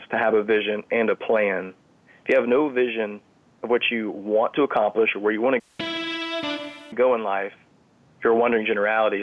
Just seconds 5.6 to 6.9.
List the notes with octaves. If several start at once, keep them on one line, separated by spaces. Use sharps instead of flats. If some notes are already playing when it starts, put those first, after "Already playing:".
E4
D4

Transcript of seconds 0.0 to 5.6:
to have a vision and a plan. If you have no vision of what you want to accomplish or where you want to